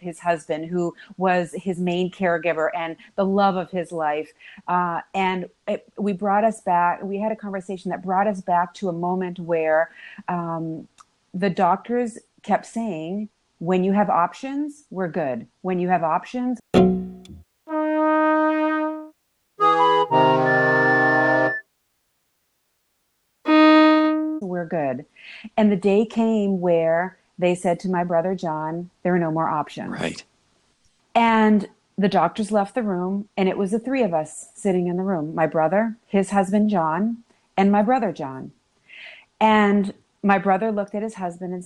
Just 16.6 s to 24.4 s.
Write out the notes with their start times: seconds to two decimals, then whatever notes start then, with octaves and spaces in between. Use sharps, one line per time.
16.74 B1 B2 F#3 F4
17.70 D#4
19.60 E3 G#4 D#6
19.79 B5
20.10 C3 D#3 A#5
20.45 A6
23.47 D#4